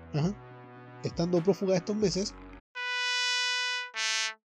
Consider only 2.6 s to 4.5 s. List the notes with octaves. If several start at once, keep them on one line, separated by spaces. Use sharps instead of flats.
B4
A3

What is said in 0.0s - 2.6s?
Ajá. Estando prófuga estos meses,